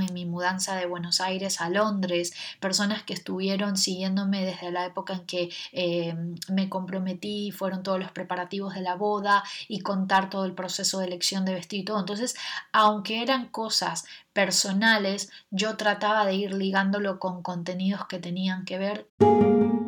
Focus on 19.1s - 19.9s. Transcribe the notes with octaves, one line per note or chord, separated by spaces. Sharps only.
A#3 G#4
A#3
A#3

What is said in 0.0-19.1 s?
en mi mudanza de Buenos Aires a Londres, personas que estuvieron siguiéndome desde la época en que eh, me comprometí, fueron todos los preparativos de la boda y contar todo el proceso de elección de vestido y todo. Entonces, aunque eran cosas personales, yo trataba de ir ligándolo con contenidos que tenían que ver